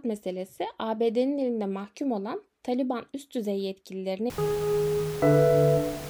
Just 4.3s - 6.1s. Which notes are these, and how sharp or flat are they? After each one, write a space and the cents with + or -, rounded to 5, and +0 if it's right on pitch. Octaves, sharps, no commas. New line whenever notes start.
D#3 +0 G#4 +0
D3 +0 B4 +0 E5 +10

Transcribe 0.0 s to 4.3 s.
meselesi ABD'nin elinde mahkum olan Taliban üst düzey yetkililerine